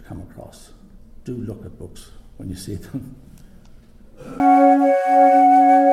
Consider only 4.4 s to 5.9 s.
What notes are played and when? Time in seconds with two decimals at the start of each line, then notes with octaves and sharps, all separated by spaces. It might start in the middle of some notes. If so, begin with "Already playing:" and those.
Already playing: C#4 F#5
4.55 C#5
4.80 C#5 F#5
5.06 C#4
5.31 C#4
5.56 C#5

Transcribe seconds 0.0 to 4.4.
to come across. Do look at books when you see them.